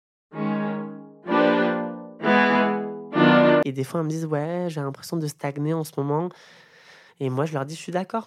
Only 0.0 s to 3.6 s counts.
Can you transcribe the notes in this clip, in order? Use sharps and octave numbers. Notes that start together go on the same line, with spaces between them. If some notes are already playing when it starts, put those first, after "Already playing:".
D#3 G#3 C#4
F3 A#3 D4 G4 B4
E3 G#3 B3 E4 G#4
D#3 F#3 B3 D4 F4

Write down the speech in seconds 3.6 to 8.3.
Et des fois, elles me disent, ouais, j'ai l'impression de stagner en ce moment. Et moi, je leur dis, je suis d'accord.